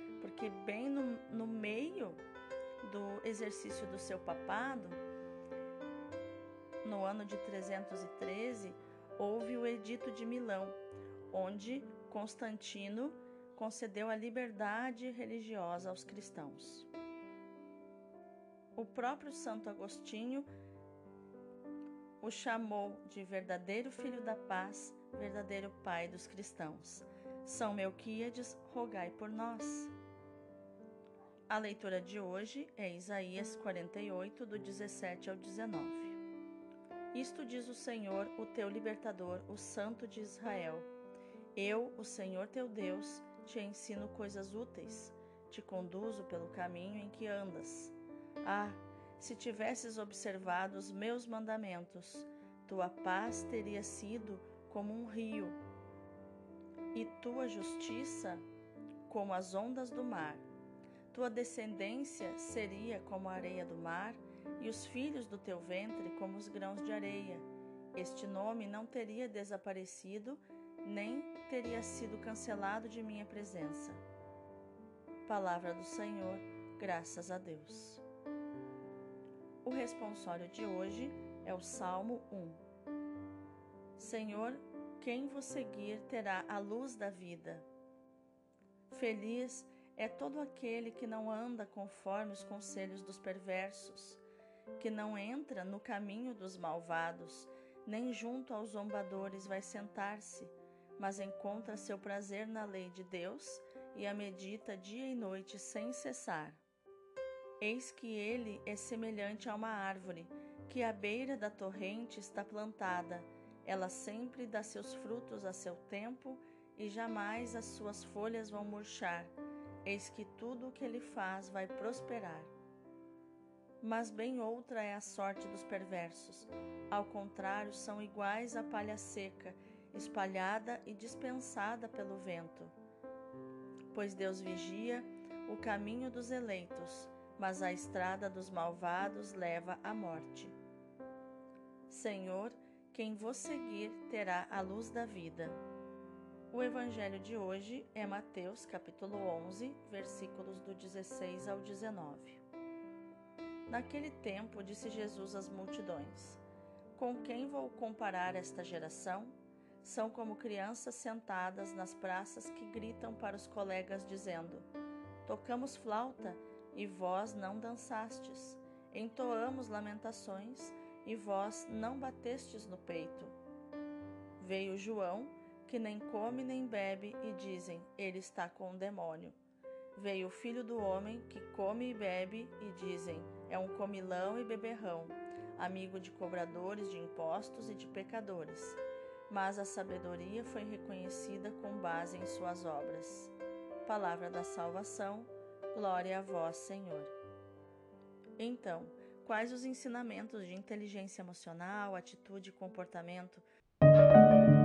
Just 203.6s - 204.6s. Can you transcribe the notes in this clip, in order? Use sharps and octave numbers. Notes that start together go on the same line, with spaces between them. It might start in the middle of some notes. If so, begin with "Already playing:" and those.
D3 D#5
D5
D#5
A3 F#5
D5
D3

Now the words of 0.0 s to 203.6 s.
porque bem no, no meio do exercício do seu papado, no ano de 313, houve o Edito de Milão, onde Constantino concedeu a liberdade religiosa aos cristãos. O próprio Santo Agostinho o chamou de verdadeiro filho da paz, verdadeiro pai dos cristãos. São Melquíades, rogai por nós. A leitura de hoje é Isaías 48, do 17 ao 19. Isto diz o Senhor, o teu libertador, o Santo de Israel. Eu, o Senhor teu Deus, te ensino coisas úteis, te conduzo pelo caminho em que andas. Ah, se tivesses observado os meus mandamentos, tua paz teria sido como um rio, e tua justiça como as ondas do mar. Tua descendência seria como a areia do mar, e os filhos do teu ventre como os grãos de areia. Este nome não teria desaparecido, nem teria sido cancelado de minha presença. Palavra do Senhor, graças a Deus. O responsório de hoje é o Salmo 1. Senhor, quem vos seguir terá a luz da vida. Feliz é todo aquele que não anda conforme os conselhos dos perversos, que não entra no caminho dos malvados, nem junto aos zombadores vai sentar-se, mas encontra seu prazer na lei de Deus e a medita dia e noite sem cessar. Eis que ele é semelhante a uma árvore que à beira da torrente está plantada. Ela sempre dá seus frutos a seu tempo e jamais as suas folhas vão murchar eis que tudo o que ele faz vai prosperar. Mas bem outra é a sorte dos perversos. Ao contrário, são iguais à palha seca, espalhada e dispensada pelo vento. Pois Deus vigia o caminho dos eleitos, mas a estrada dos malvados leva à morte. Senhor, quem vos seguir terá a luz da vida. O evangelho de hoje é Mateus, capítulo 11, versículos do 16 ao 19. Naquele tempo disse Jesus às multidões: Com quem vou comparar esta geração? São como crianças sentadas nas praças que gritam para os colegas dizendo: Tocamos flauta e vós não dançastes. Entoamos lamentações e vós não batestes no peito. Veio João, que nem come nem bebe, e dizem: Ele está com o demônio. Veio o filho do homem, que come e bebe, e dizem: É um comilão e beberrão, amigo de cobradores de impostos e de pecadores. Mas a sabedoria foi reconhecida com base em suas obras. Palavra da salvação, glória a vós, Senhor. Então, Quais os ensinamentos de inteligência emocional, atitude e comportamento